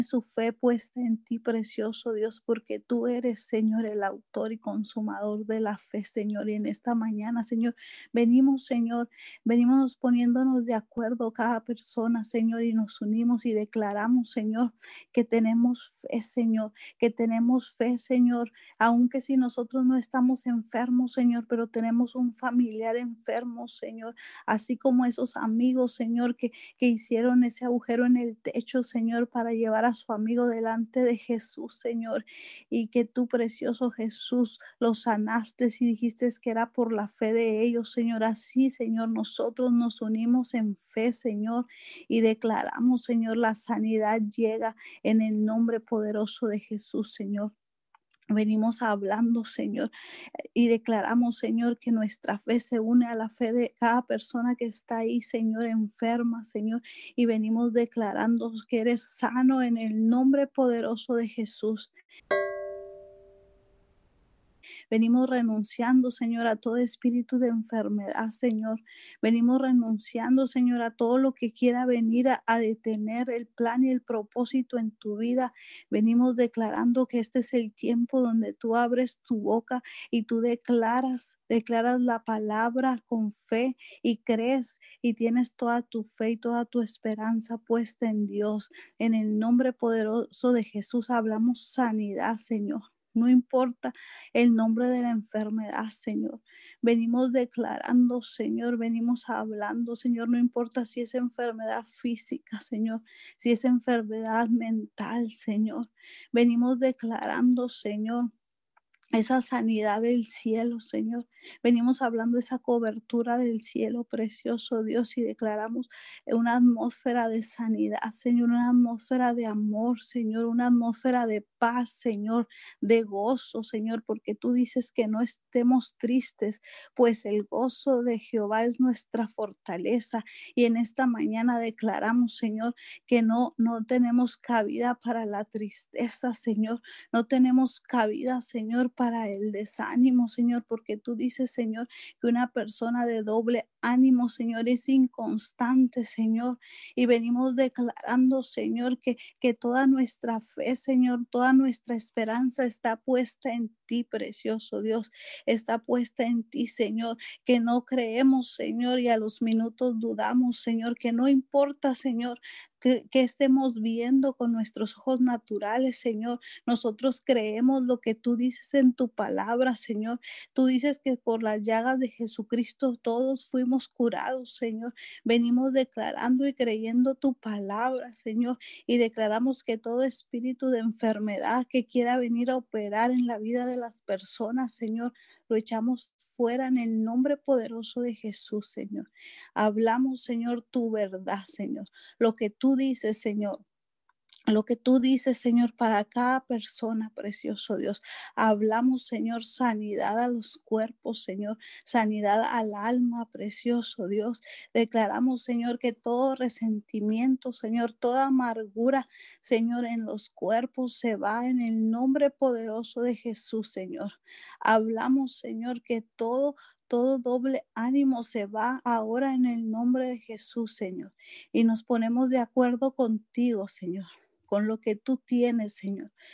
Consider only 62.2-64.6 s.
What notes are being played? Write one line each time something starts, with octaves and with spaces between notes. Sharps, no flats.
G4 D5 E5 F5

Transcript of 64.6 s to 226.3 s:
Venimos renunciando, Señor, a todo espíritu de enfermedad, Señor. Venimos renunciando, Señor, a todo lo que quiera venir a, detener el plan y el propósito en tu vida. Venimos declarando que este es el tiempo donde tú abres tu boca y tú de declaras, declaras la palabra con fe y crees y tienes toda tu fe y toda tu esperanza puesta en Dios. En el nombre poderoso de Jesús hablamos sanidad, Señor. no importa el nombre de la enfermedad, Señor. Venimos declarando, Señor, venimos hablando, Señor, no importa si es enfermedad física, Señor, si es enfermedad mental, Señor. Venimos declarando, Señor, esa sanidad del cielo, Señor. Venimos hablando de esa cobertura del cielo, precioso Dios, y declaramos una atmósfera de sanidad, Señor, una atmósfera de amor, Señor, una atmósfera de paz, Señor, de gozo, Señor, porque tú dices que no estemos tristes, pues el gozo de Jehová es nuestra fortaleza. Y en esta mañana declaramos, Señor, que no, no tenemos cabida para la tristeza, Señor, no tenemos cabida, Señor, para el desánimo, Señor, porque tú dices, Señor, que una persona de doble ánimo, Señor, es inconstante, Señor. Y venimos declarando, Señor, que, que toda nuestra fe, Señor, toda nuestra esperanza está puesta en ti, precioso Dios, está puesta en ti, Señor, que no creemos, Señor, y a los minutos dudamos, Señor, que no importa, Señor, que, estemos viendo con nuestros ojos naturales, Señor. Nosotros creemos lo que tú dices en tu palabra, Señor. Tú dices que por las llagas de Jesucristo todos fuimos curados, Señor. Venimos declarando y creyendo tu palabra, Señor, y declaramos que todo espíritu de enfermedad que quiera venir a operar en la vida de las personas, Señor, lo echamos fuera en el nombre poderoso de Jesús, Señor. Hablamos, Señor, tu verdad, Señor. Lo que tú dices, Señor lo que tú dices, Señor, para cada persona, precioso Dios. Hablamos, Señor, sanidad a los cuerpos, Señor, sanidad al alma, precioso Dios. Declaramos, Señor, que todo resentimiento, Señor, toda amargura, Señor, en los cuerpos se va en el nombre poderoso de Jesús, Señor. Hablamos, Señor, que todo todo doble ánimo se va ahora en el nombre de Jesús, Señor. Y nos ponemos de acuerdo contigo, Señor con lo que tú tienes, Señor,